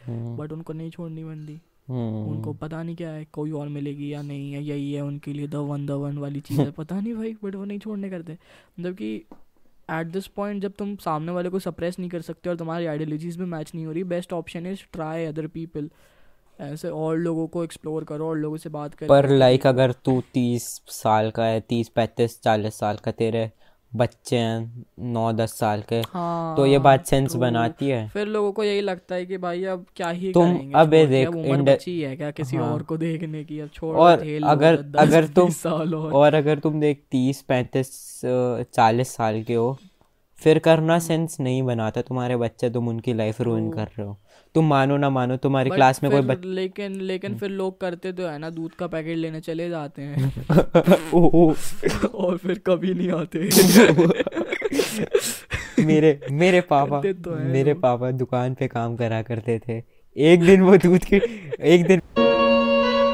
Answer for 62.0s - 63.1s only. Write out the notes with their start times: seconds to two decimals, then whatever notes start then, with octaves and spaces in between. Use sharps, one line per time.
62.16 A#3 C#5
62.39 C#5
62.60 C#5
62.83 B4
62.92 C#5